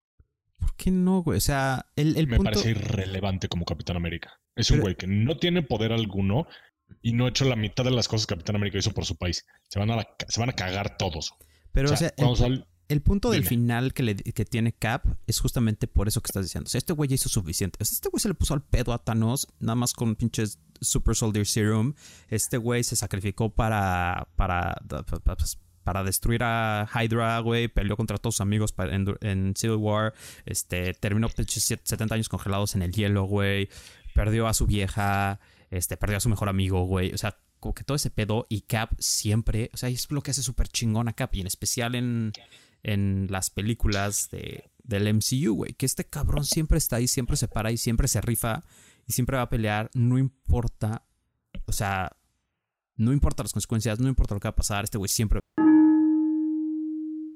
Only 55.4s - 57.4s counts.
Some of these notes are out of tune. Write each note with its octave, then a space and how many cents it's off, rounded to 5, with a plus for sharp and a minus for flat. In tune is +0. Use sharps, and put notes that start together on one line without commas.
D#4 +0